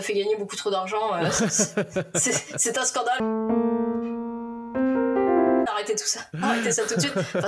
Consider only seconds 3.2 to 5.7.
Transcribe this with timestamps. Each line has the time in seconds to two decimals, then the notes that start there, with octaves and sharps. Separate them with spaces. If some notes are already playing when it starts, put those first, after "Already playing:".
Already playing: A3
3.49 A#3
4.75 C4
4.95 A#4
5.16 G4
5.27 F4
5.37 E4
5.47 C4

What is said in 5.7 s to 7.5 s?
arrêtez tout ça. Arrêtez ça tout de suite. Enfin,